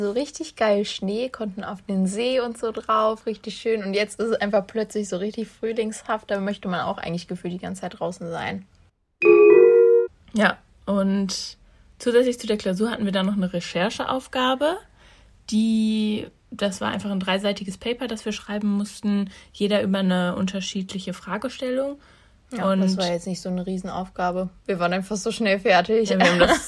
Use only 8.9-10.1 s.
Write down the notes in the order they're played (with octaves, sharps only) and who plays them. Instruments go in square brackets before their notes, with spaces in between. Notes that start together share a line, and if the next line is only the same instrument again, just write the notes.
[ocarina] F4 [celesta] G#4 D#7
[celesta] F#4 [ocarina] A#4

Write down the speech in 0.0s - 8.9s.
so richtig geil Schnee, konnten auf den See und so drauf, richtig schön. Und jetzt ist es einfach plötzlich so richtig frühlingshaft. Da möchte man auch eigentlich gefühlt die ganze Zeit draußen sein.